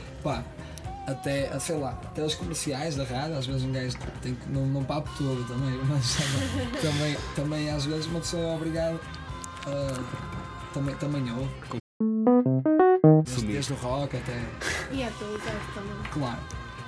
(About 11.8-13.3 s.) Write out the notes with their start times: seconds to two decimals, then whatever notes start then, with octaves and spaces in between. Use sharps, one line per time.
12.00 A3
12.27 B3
12.46 C3
12.66 D#4
12.79 F#4
13.04 D#3